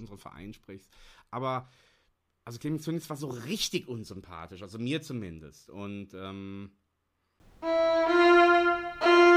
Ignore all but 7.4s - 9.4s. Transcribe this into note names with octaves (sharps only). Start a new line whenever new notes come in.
E4
F4
F4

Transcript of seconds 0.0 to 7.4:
unseren Verein sprichst. Aber, also Clemens Tönnies war so richtig unsympathisch, also mir zumindest. Und, ähm,